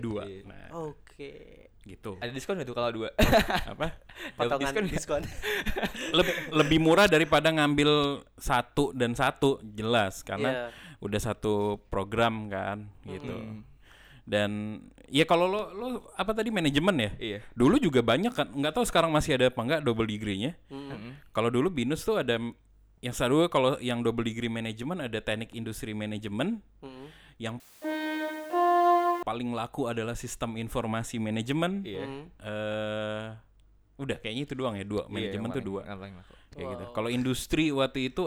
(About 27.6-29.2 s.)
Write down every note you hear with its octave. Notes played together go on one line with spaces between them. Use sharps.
D#4
F4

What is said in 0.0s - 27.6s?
dua. Nah Oke. gitu. Ada diskon nggak tuh kalau dua? Apa? Potongan diskon diskon. nggak? Leb- lebih murah daripada ngambil satu dan satu jelas karena Iya. udah satu program kan gitu. Dan ya kalau lo lo apa tadi manajemen ya? Iya. Dulu juga banyak kan, nggak tahu sekarang masih ada apa nggak double degree-nya. Kalau dulu binus tuh ada yang satu kalau yang double degree manajemen ada teknik industri manajemen. Mm-mm. Yang